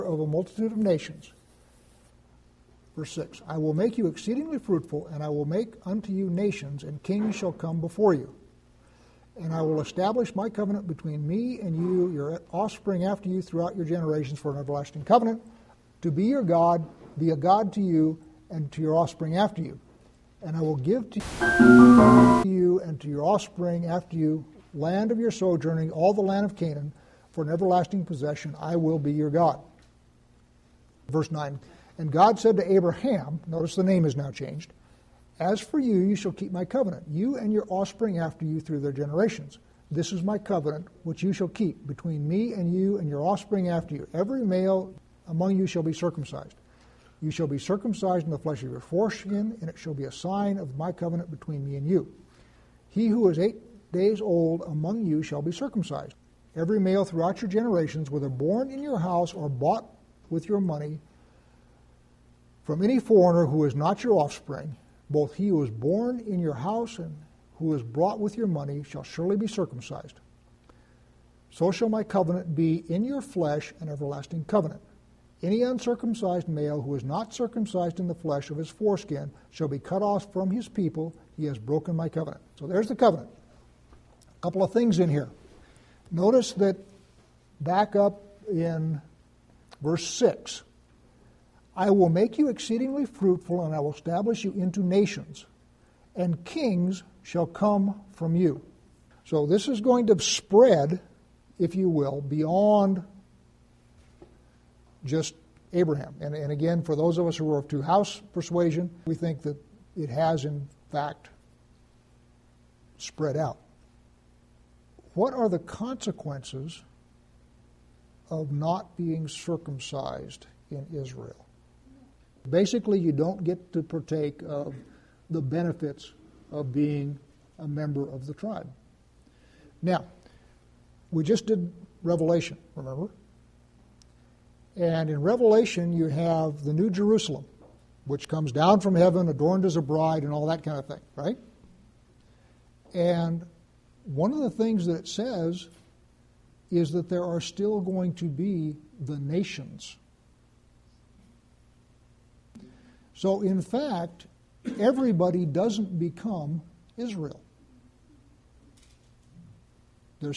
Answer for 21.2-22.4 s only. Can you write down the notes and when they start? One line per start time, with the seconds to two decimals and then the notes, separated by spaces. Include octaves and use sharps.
21.40 F4 G6
21.59 B2 F6
21.78 B3 D6
21.98 B1 C6
22.17 F4 B5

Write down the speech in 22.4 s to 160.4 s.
you and to your offspring after you land of your sojourning, all the land of Canaan, for an everlasting possession. I will be your God. Verse 9 And God said to Abraham, notice the name is now changed, As for you, you shall keep my covenant, you and your offspring after you through their generations. This is my covenant, which you shall keep between me and you and your offspring after you. Every male among you shall be circumcised. You shall be circumcised in the flesh of your foreskin, and it shall be a sign of my covenant between me and you. He who is eight days old among you shall be circumcised. Every male throughout your generations, whether born in your house or bought with your money, from any foreigner who is not your offspring, both he who is born in your house and who is brought with your money shall surely be circumcised. So shall my covenant be in your flesh an everlasting covenant. Any uncircumcised male who is not circumcised in the flesh of his foreskin shall be cut off from his people. He has broken my covenant. So there's the covenant. A couple of things in here. Notice that back up in verse 6 I will make you exceedingly fruitful, and I will establish you into nations, and kings shall come from you. So this is going to spread, if you will, beyond just Abraham. And, and again, for those of us who are of two house persuasion, we think that it has, in fact, spread out. What are the consequences of not being circumcised in Israel? Basically, you don't get to partake of the benefits of being a member of the tribe. Now, we just did Revelation, remember? And in Revelation, you have the New Jerusalem, which comes down from heaven, adorned as a bride, and all that kind of thing, right? And one of the things that it says is that there are still going to be the nations. So, in fact, everybody doesn't become Israel. There's